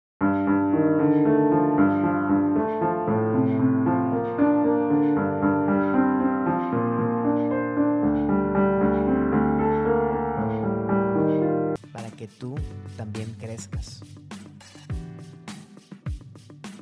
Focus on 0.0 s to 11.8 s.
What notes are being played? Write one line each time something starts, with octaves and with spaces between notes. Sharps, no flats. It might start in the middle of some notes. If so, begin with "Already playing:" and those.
G2
G2
D#3
D3
A3
F3
G2
F3
G2
A3
F3
A2
C3
C3
F3
A#3
D4
A#3
D3
G2
G2
G3
C4
C4
F3
A#2
A#2
D4
C5
D4
D2
G3
G3
D2
C4
D2
A4
A#3
A#3
A2
G3
G3
D#3
F4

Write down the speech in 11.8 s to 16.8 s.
para que tú también crezcas.